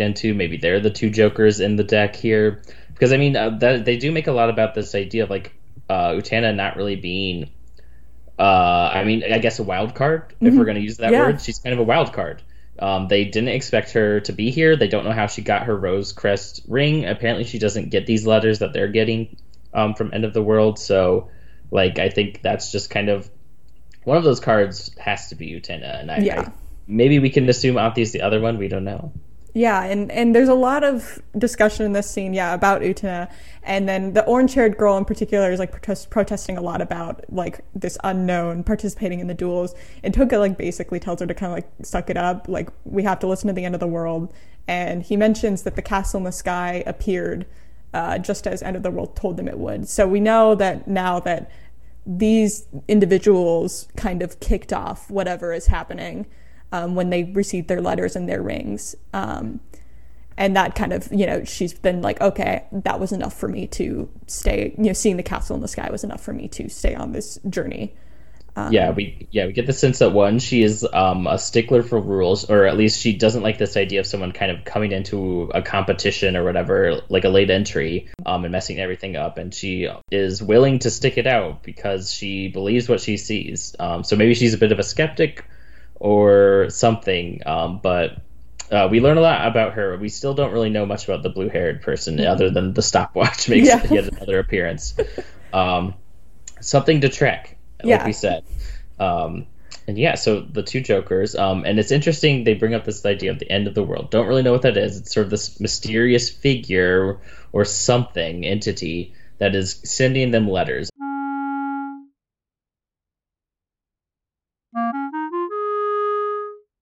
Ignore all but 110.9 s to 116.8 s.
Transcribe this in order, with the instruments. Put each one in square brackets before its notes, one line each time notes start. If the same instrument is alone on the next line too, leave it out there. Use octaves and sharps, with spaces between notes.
[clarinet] C#4
A#3
C#4
D#4
F4
G#4